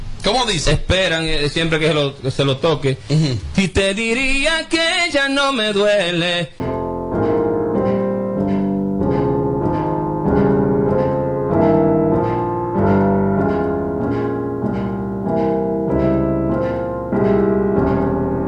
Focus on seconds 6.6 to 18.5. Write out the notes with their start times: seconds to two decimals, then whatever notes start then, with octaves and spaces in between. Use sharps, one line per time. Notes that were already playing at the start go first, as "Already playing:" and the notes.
Already playing: F1 F2 C3 F3
7.11 A#1 G#2 E3 A#3 F4
7.73 A#2 G3 C4 G4
8.36 G1 G2 G3
8.98 E1 E2 C#3 F3
9.61 G#1 G#2 F3
10.24 E1 E2 C#3 G3
10.86 F2 C#3 F3 G#3 C4
11.49 G#1 G2 E3 A#3 E4
12.12 A#1 A#2 F3
12.75 G1 G2 E3 G3
13.37 E2 E3 G#3 C#4 F4
13.99 A#1 A#2 G#3 C#4
14.62 C2 A#2 G3
15.24 C2 C3 E3 A#3
15.88 C#2 C3 G3 C4 E4
16.49 A#2 F3 C4 F4
17.12 C2 A#2 G#3 E4 G4
17.75 E1 E2 C3 G3 C#4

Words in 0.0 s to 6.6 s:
¿Cómo dice? Esperan eh, siempre que se lo, que se lo toque. Y te diría que ya no me duele.